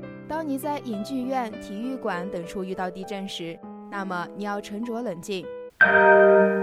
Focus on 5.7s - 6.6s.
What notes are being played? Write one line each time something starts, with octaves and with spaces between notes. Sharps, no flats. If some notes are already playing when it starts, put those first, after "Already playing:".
G3 A#4 D#5 F5 G6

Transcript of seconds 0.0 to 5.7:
当你在影剧院、体育馆等处遇到地震时，那么你要沉着冷静，